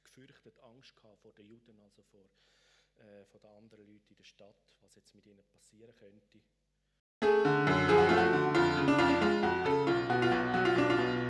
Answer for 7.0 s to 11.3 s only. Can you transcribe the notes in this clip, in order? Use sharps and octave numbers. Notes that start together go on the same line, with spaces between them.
A3 G#4
D3
F#2
F3 G#4
F#4
A3 F4
F#4
D3
F2 F4
C#3
D4
F2 F4
D4
G#3 F4
F2 F#4
C#3 A4
B1 F4
B2 F#4
F4
B1 F#4
F#3 F#4
F4
B1 D4
F4
B2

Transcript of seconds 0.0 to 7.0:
gefürchtet, Angst gehabt vor den Juden, also vor, äh, vor den anderen Leuten in der Stadt, was jetzt mit ihnen passieren könnte.